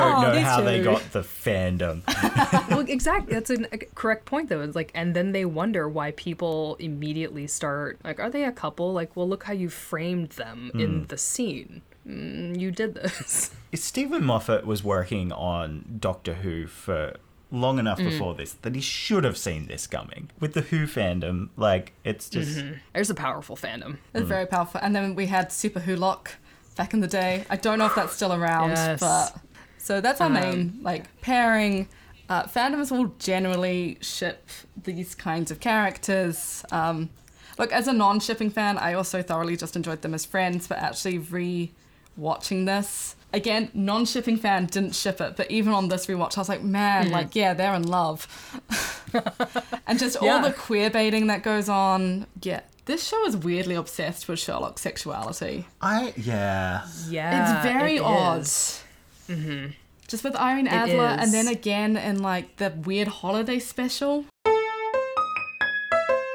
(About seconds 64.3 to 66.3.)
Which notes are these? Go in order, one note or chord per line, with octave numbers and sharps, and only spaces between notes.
A4
C5
D#6
D#7
G#6
E5
C5